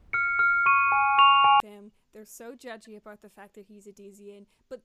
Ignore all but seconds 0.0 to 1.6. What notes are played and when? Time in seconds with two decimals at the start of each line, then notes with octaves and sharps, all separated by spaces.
0.13 F6 C#7
0.39 F6
0.66 C#6 D#7
0.92 G#5
1.18 C#6 F7
1.44 G#5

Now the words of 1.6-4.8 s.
him. They're so judgy about the fact that he's Eddisian. But